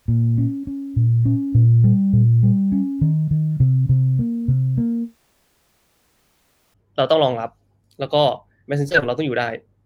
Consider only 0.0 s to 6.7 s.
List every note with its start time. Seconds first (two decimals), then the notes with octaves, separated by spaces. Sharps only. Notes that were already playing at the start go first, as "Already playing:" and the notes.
0.08 A#2
0.38 C#4
0.67 C#4
0.96 A#2
1.25 C#4
1.55 A#2
1.84 G3
2.13 A#2
2.43 G3
2.72 C#4
3.01 D#3
3.31 D#3
3.60 C3
3.89 C3
4.19 A#3
4.48 C3
4.78 A#3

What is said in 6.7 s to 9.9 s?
เราต้องรองรับแล้วก็ Messenger ของเราต้องอยู่ได้